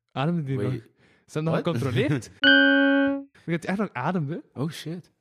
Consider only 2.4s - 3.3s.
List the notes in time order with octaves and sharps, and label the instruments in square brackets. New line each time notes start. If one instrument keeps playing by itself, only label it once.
[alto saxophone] C#4 [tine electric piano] F#6 G6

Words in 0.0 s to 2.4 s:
Ademde die Wait. nog. Ze hebben nog gecontroleerd.